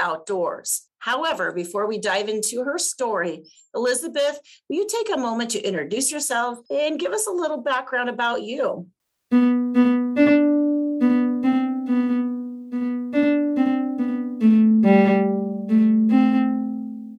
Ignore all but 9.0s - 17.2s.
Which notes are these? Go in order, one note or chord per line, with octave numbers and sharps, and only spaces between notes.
B3
B3
D4
B3
C4
B3
B3
D4
C4
B3
A3
G3
A3
C4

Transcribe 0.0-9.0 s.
outdoors. However, before we dive into her story, Elizabeth, will you take a moment to introduce yourself and give us a little background about you?